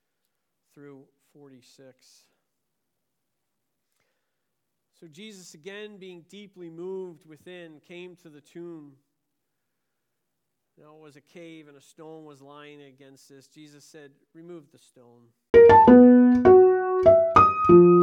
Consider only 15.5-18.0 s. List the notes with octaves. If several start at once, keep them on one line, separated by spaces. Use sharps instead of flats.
A#4
A5
B3
F#4
E5
D#6
F3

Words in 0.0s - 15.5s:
through 46. So Jesus, again being deeply moved within, came to the tomb. Now it was a cave, and a stone was lying against this. Jesus said, Remove the stone.